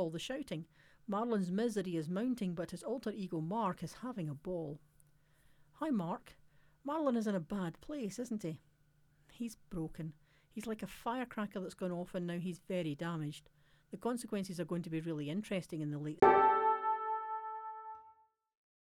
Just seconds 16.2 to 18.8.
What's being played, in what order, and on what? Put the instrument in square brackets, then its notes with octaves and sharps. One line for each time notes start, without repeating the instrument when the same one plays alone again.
[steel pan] G4 [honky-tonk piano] A4